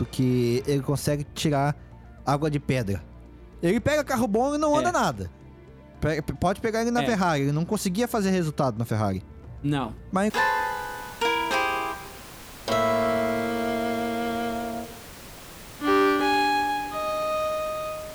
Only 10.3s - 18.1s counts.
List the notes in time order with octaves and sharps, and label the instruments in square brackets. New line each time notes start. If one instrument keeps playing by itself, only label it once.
[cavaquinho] G#4 B4 C5 A5
E4 A#4
E4 G4 G#4 C5
[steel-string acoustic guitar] A2 E5 [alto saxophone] A#3
[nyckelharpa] D4 G4
G#5
D#5